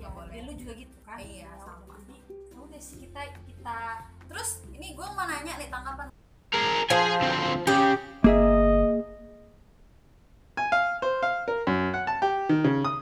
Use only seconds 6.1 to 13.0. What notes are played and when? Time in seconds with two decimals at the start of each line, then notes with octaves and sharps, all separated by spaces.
6.54 G#4 A#4
6.90 F3 G#4 G#5
7.21 D2 C4
7.67 C#3 G4
8.24 G1 A#3 G#4 D#5 E5
10.57 G#5
10.72 F5
11.02 C5
11.23 F5
11.48 A#4
11.67 F#2
11.94 F#5
12.07 A5
12.22 G4
12.49 D#3
12.64 C#3
12.84 D#6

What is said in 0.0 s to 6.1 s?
nggak boleh. lu juga gitu kan? Iya, Ya sama. jadi ya udah sih kita kita terus ini gue mau nanya nih tanggapan